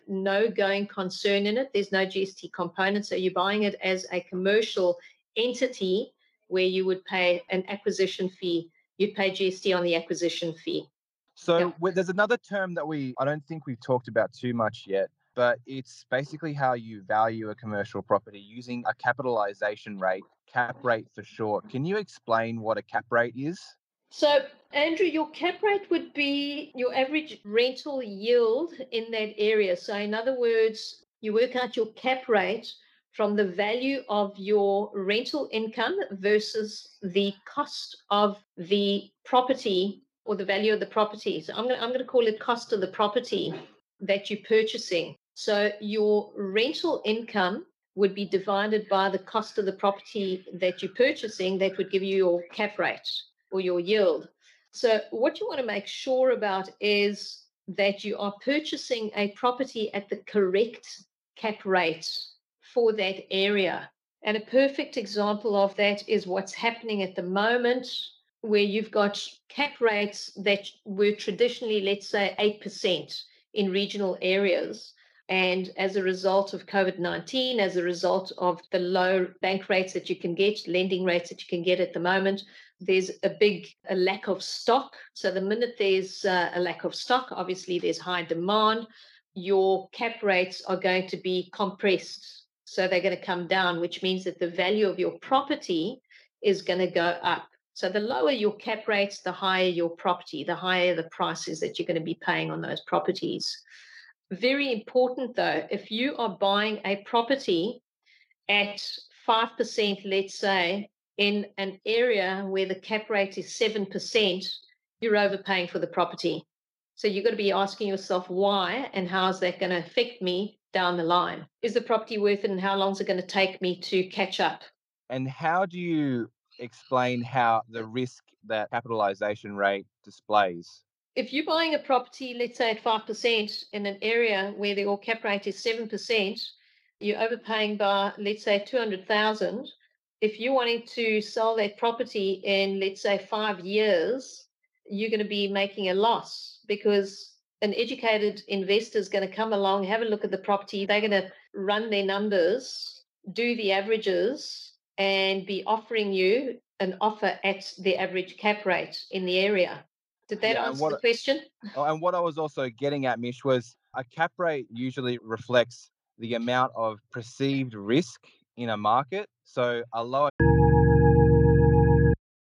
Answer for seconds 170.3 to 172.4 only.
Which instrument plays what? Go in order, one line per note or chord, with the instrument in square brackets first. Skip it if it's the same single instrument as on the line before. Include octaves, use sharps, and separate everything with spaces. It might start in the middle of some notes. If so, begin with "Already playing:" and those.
[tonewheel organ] D2 A#2 C#3 E3 A#4 G#5